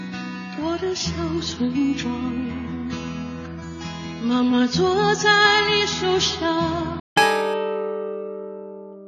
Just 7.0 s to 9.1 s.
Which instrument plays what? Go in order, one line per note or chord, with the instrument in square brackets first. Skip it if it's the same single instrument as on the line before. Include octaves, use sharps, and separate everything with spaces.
[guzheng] G3 D#4 [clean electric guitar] A4 [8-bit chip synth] G#5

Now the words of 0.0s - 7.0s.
我的小村庄。妈妈坐在梨树下，